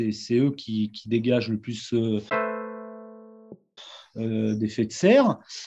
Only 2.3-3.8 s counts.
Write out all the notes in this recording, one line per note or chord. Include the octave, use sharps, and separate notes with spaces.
A3 B4 C5 E5